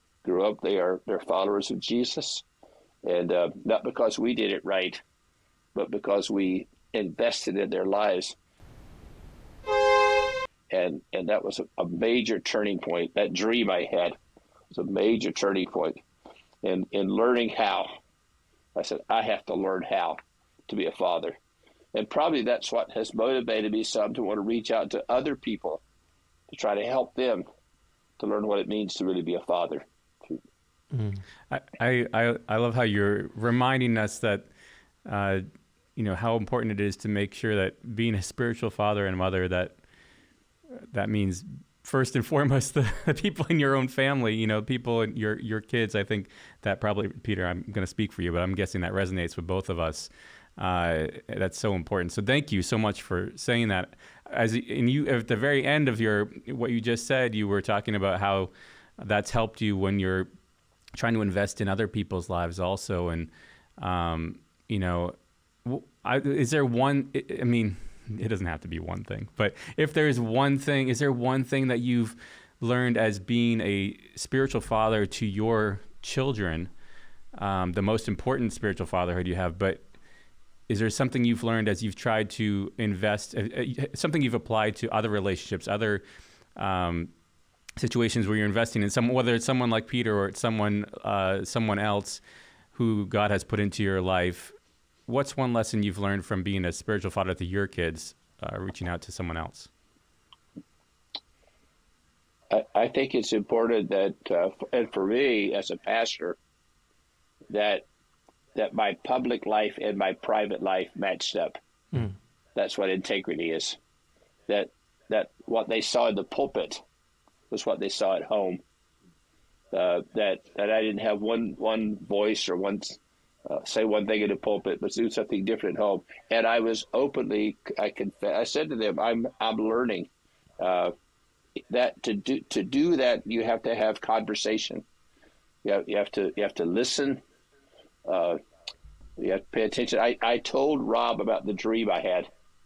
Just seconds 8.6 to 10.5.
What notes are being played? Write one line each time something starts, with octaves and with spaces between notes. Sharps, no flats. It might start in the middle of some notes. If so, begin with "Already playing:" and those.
G#4 C5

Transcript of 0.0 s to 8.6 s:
grew up. They are, they're followers of Jesus. And uh, not because we did it right, but because we invested in their lives